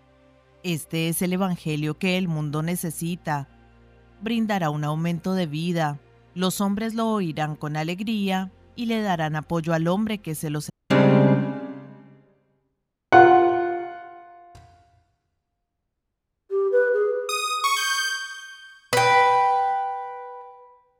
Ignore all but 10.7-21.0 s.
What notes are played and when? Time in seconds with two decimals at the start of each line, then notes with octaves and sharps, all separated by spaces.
10.90 C#3 G3 G#3 C4 D4
13.12 F4 F#5
16.50 G4
16.72 B4
16.94 G#4
17.29 D#6
17.64 C#6
17.76 G6
18.93 B4 G5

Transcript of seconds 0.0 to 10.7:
Este es el Evangelio que el mundo necesita, brindará un aumento de vida, los hombres lo oirán con alegría y le darán apoyo al hombre que se los